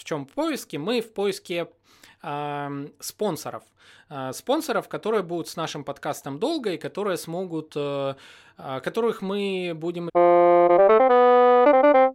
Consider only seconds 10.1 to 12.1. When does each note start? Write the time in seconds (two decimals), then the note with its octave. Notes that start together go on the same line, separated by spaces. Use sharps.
10.15 F3
10.69 F3
10.78 G3
10.89 A3
10.99 C4
11.09 B3
11.66 D4
11.73 C4
11.83 D4
11.94 C4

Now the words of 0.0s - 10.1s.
чем поиске, мы в поиске спонсоров. Спонсоров, которые будут с нашим подкастом долго и которые смогут, о которых мы будем